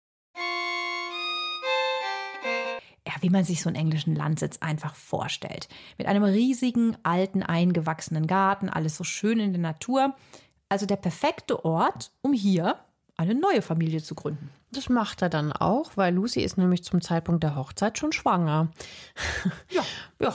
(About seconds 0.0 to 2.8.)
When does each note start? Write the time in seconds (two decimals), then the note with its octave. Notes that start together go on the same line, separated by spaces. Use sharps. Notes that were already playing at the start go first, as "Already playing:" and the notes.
0.36 F4 C#6
1.12 D#6
1.63 C5 A5
2.03 G4
2.42 A#3 C5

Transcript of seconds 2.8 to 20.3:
Ja, wie man sich so einen englischen Landsitz einfach vorstellt. Mit einem riesigen, alten, eingewachsenen Garten, alles so schön in der Natur. Also der perfekte Ort, um hier eine neue Familie zu gründen. Das macht er dann auch, weil Lucy ist nämlich zum Zeitpunkt der Hochzeit schon schwanger. Ja, ja.